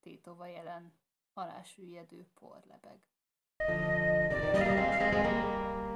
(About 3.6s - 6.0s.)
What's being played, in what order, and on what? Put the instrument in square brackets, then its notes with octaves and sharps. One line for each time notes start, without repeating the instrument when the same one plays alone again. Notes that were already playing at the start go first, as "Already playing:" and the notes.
Already playing: [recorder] D#5
[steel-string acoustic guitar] D3 F3
[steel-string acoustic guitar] C3 D#3 [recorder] D5
[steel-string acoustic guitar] C3 D#3
[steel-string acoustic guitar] G3 A#3 [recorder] D#5
[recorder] F5
[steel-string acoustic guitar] G3 A#3 [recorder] D#5
[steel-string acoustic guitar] G#3 C4 [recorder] F5
[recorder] F5
[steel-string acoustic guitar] G#3 C4 [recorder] D#5
[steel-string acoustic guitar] G#3 C4
G3 A#3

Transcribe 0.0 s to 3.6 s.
tétova jelen, alásüljedő por lebeg.